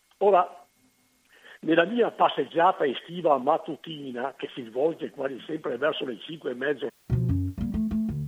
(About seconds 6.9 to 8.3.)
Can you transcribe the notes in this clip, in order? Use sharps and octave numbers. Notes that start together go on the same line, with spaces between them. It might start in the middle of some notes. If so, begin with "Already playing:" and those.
B2 F3
F#2 C#4
G3 A#3
A3
A3
D2